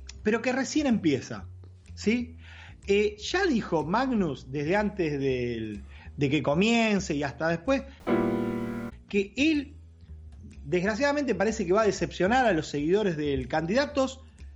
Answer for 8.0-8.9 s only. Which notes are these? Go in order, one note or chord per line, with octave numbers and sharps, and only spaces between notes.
A#2 G3 B3 E4